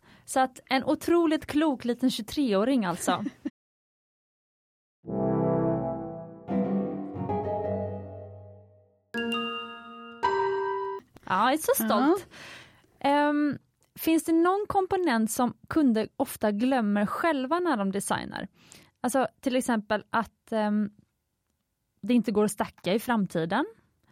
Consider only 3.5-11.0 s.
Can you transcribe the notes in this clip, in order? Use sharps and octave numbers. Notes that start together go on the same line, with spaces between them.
C2 A2 E3
F3 G3 B3 C4 E4 E5
D3 D#3 G3 F#4
A#2 C#3 F#3
G#4 E5 G5 G#5
A4 D#5 E5
G2 D#5 E5
A#3 G#6 F7
D#6 F7
G4 A#5 B5 G6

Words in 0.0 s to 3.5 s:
Så att en otroligt klok liten 23-åring alltså.